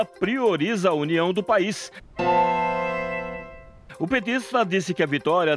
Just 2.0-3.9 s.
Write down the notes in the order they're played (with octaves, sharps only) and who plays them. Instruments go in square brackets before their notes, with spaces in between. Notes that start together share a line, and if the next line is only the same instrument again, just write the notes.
[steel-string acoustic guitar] F3 B3 A5 [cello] C5 E5